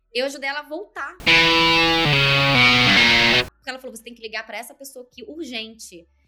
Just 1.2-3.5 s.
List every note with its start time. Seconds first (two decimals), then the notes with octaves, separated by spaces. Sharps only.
1.28 E3
2.05 D3
2.13 C#3
2.55 B2
2.87 G2
2.97 A#2
3.33 B2